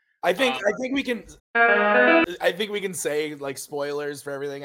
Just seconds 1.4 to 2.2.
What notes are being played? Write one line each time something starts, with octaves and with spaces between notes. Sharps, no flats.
A#3
G#3
B3
E4